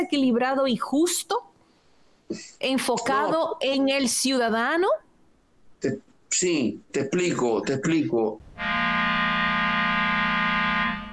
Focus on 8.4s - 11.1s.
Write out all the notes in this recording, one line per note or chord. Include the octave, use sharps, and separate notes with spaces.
F3 G#3 A#3